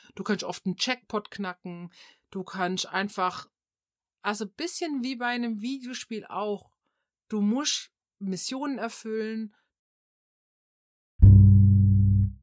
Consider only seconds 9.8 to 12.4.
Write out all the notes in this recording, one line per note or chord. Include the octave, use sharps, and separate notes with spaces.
B1 G2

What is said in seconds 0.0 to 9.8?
du kannst oft einen Checkpot knacken, du kannst einfach, also bisschen wie bei einem Videospiel auch, du musst Missionen erfüllen,